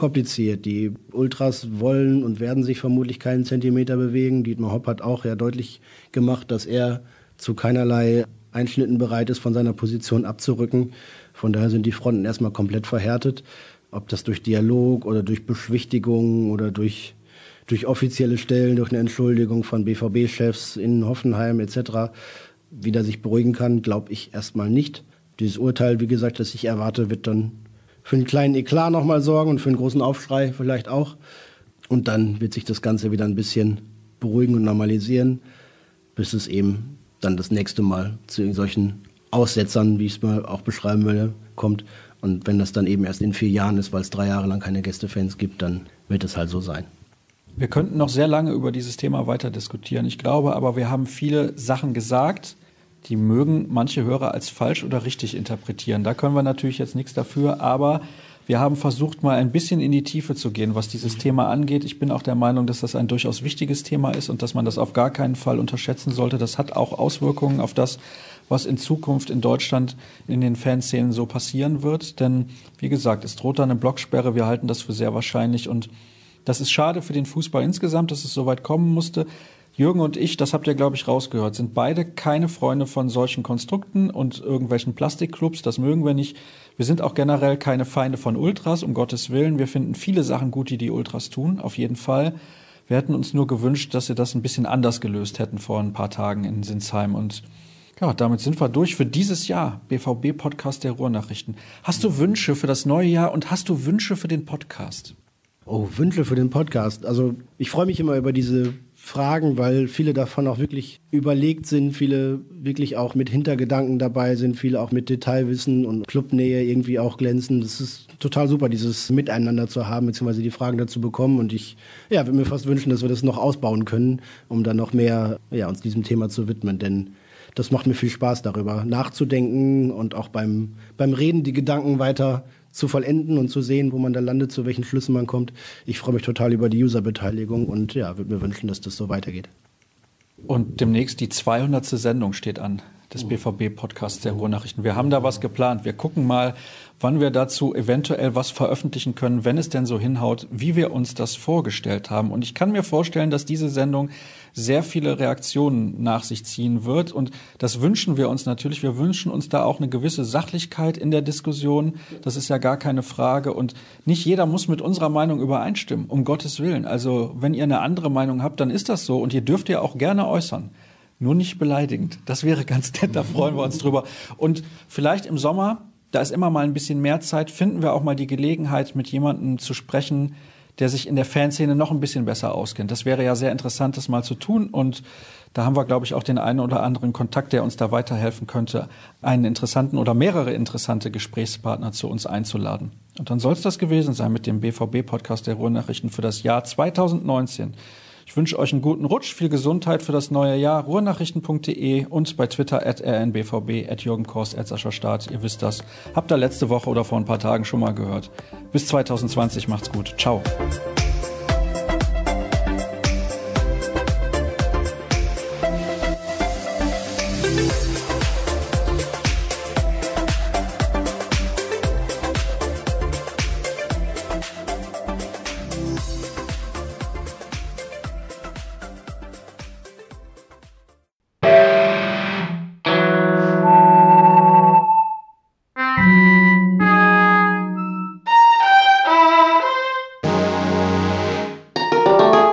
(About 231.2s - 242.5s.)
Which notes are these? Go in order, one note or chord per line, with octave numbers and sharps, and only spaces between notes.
F3 G3 G4 A#4 C#5 E5
E3 F#3
A5
C4
F3 F#3 B5
D#4 G#4
E6
A#5
G5
E4
C5
F#2 D#3 G#3
A#5
A#4
G3
A3
G#4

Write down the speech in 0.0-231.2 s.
kompliziert. Die Ultras wollen und werden sich vermutlich keinen Zentimeter bewegen. Dietmar Hopp hat auch ja deutlich gemacht, dass er zu keinerlei Einschnitten bereit ist, von seiner Position abzurücken. Von daher sind die Fronten erstmal komplett verhärtet. Ob das durch Dialog oder durch Beschwichtigung oder durch durch offizielle Stellen, durch eine Entschuldigung von BVB-Chefs in Hoffenheim etc. wieder sich beruhigen kann, glaube ich erstmal nicht. Dieses Urteil, wie gesagt, das ich erwarte, wird dann für einen kleinen Eklat nochmal sorgen und für einen großen Aufschrei vielleicht auch. Und dann wird sich das Ganze wieder ein bisschen beruhigen und normalisieren, bis es eben dann das nächste Mal zu solchen Aussetzern, wie ich es mal auch beschreiben will, kommt. Und wenn das dann eben erst in vier Jahren ist, weil es drei Jahre lang keine Gästefans gibt, dann wird es halt so sein. Wir könnten noch sehr lange über dieses Thema weiter diskutieren. Ich glaube aber, wir haben viele Sachen gesagt, die mögen manche Hörer als falsch oder richtig interpretieren. Da können wir natürlich jetzt nichts dafür, aber wir haben versucht, mal ein bisschen in die Tiefe zu gehen, was dieses Thema angeht. Ich bin auch der Meinung, dass das ein durchaus wichtiges Thema ist und dass man das auf gar keinen Fall unterschätzen sollte. Das hat auch Auswirkungen auf das, was in Zukunft in Deutschland in den Fanszenen so passieren wird. Denn, wie gesagt, es droht da eine Blocksperre. Wir halten das für sehr wahrscheinlich und das ist schade für den Fußball insgesamt, dass es so weit kommen musste. Jürgen und ich, das habt ihr, glaube ich, rausgehört, sind beide keine Freunde von solchen Konstrukten und irgendwelchen Plastikclubs. Das mögen wir nicht. Wir sind auch generell keine Feinde von Ultras, um Gottes Willen. Wir finden viele Sachen gut, die die Ultras tun, auf jeden Fall. Wir hätten uns nur gewünscht, dass sie das ein bisschen anders gelöst hätten vor ein paar Tagen in Sinsheim. Und ja, damit sind wir durch für dieses Jahr. BVB-Podcast der Ruhrnachrichten. Hast du Wünsche für das neue Jahr und hast du Wünsche für den Podcast? Oh, Wünsche für den Podcast. Also ich freue mich immer über diese Fragen, weil viele davon auch wirklich überlegt sind, viele wirklich auch mit Hintergedanken dabei sind, viele auch mit Detailwissen und Clubnähe irgendwie auch glänzen. Das ist total super, dieses Miteinander zu haben, beziehungsweise die Fragen dazu bekommen. Und ich ja, würde mir fast wünschen, dass wir das noch ausbauen können, um dann noch mehr ja, uns diesem Thema zu widmen. Denn das macht mir viel Spaß, darüber nachzudenken und auch beim, beim Reden die Gedanken weiter zu vollenden und zu sehen, wo man da landet, zu welchen Schlüssen man kommt. Ich freue mich total über die Userbeteiligung und ja, würde mir wünschen, dass das so weitergeht. Und demnächst die 200. Sendung steht an des BVB-Podcasts der Ruhrnachrichten. Wir haben da was geplant. Wir gucken mal, wann wir dazu eventuell was veröffentlichen können, wenn es denn so hinhaut, wie wir uns das vorgestellt haben. Und ich kann mir vorstellen, dass diese Sendung sehr viele Reaktionen nach sich ziehen wird. Und das wünschen wir uns natürlich. Wir wünschen uns da auch eine gewisse Sachlichkeit in der Diskussion. Das ist ja gar keine Frage. Und nicht jeder muss mit unserer Meinung übereinstimmen, um Gottes Willen. Also wenn ihr eine andere Meinung habt, dann ist das so. Und ihr dürft ihr auch gerne äußern. Nur nicht beleidigend. Das wäre ganz nett, da freuen wir uns drüber. Und vielleicht im Sommer, da ist immer mal ein bisschen mehr Zeit, finden wir auch mal die Gelegenheit, mit jemandem zu sprechen, der sich in der Fanszene noch ein bisschen besser auskennt. Das wäre ja sehr interessant, das mal zu tun. Und da haben wir, glaube ich, auch den einen oder anderen Kontakt, der uns da weiterhelfen könnte, einen interessanten oder mehrere interessante Gesprächspartner zu uns einzuladen. Und dann soll es das gewesen sein mit dem BVB-Podcast der Ruhrnachrichten für das Jahr 2019. Ich wünsche euch einen guten Rutsch, viel Gesundheit für das neue Jahr. Ruhrnachrichten.de und bei Twitter at rnbvb, at Jürgen Kors, at Sascha Staat. Ihr wisst das. Habt ihr letzte Woche oder vor ein paar Tagen schon mal gehört. Bis 2020 macht's gut. Ciao.